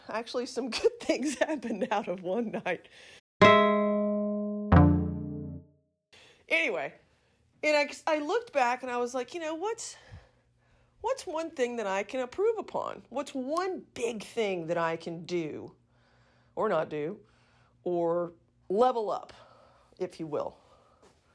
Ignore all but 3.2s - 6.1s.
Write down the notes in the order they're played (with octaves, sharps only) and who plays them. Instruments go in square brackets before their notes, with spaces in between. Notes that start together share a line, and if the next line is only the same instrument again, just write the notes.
[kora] G#3 E5
[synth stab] F2 D3